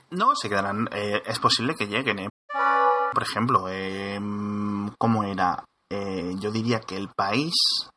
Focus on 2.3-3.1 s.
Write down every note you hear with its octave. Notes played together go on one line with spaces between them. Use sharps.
C#4 B4 D5